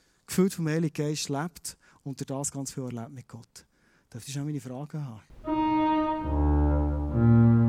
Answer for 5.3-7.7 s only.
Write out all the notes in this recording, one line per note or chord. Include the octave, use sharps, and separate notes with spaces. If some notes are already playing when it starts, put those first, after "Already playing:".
D#4
D2
A#2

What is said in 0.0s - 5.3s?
gefühlt vom Heiligen Geist lebt und durch das ganz viel erlebt mit Gott. Darf ich auch meine Fragen haben?